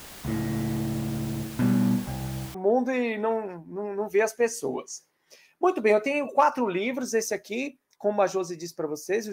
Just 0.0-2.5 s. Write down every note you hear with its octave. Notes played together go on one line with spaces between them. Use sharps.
C#2 A2
B2 G3
C2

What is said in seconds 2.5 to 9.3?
mundo e não, não, não vê as pessoas. Muito bem, eu tenho quatro livros, esse aqui, como a Josi disse para vocês, o